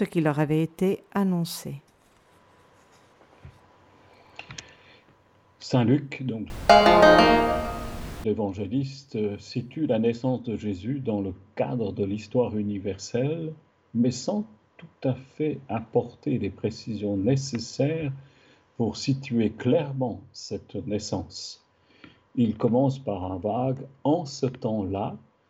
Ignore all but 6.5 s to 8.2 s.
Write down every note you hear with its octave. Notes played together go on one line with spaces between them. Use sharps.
G#3 F5
F3
D#4
A#3